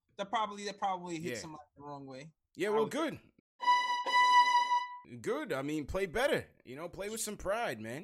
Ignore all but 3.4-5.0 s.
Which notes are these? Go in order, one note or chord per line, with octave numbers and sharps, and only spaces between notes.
B5
B5